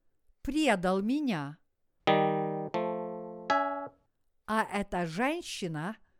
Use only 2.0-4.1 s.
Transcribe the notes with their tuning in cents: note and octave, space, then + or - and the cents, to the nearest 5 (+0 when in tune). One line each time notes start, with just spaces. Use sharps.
D#3 +0 G3 +0 D#5 +0
F3 +0 A3 +0
C#4 +35 E5 +0 G#5 +0